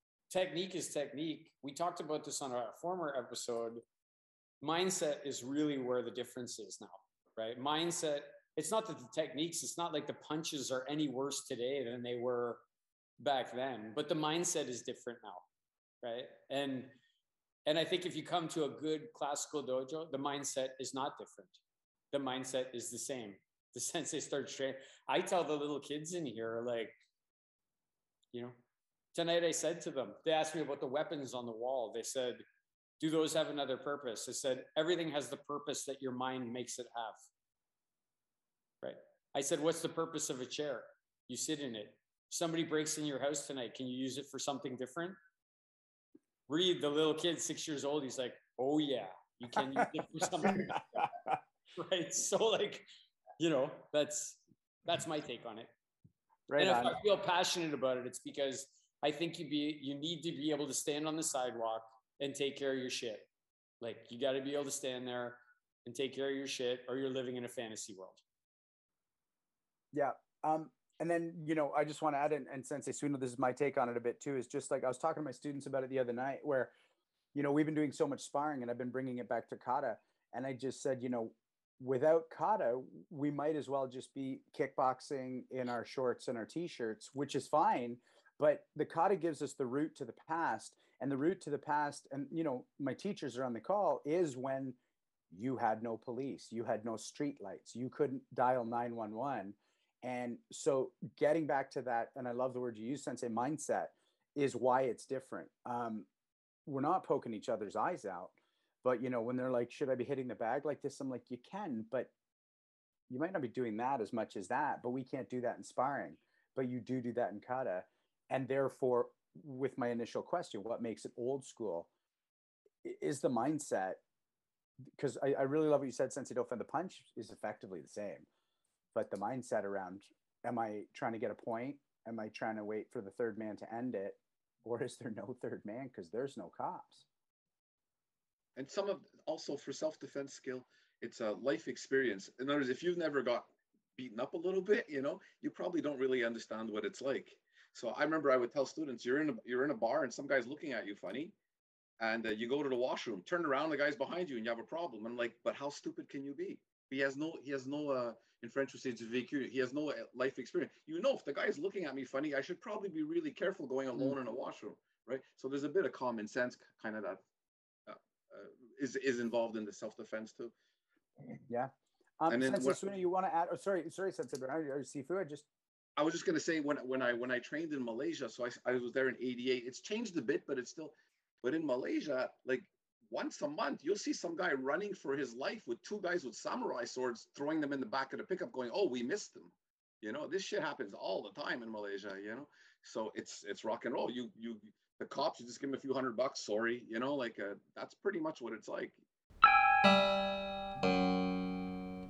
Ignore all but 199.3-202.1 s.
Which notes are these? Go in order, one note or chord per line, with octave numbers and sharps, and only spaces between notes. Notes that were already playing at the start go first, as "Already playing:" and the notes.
G5 G#5 E6
G3 E5
F#2